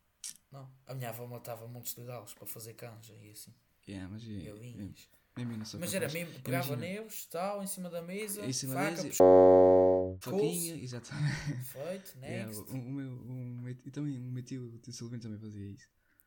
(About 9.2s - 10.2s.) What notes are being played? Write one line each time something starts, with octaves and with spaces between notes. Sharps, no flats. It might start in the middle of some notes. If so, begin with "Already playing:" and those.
Already playing: F#2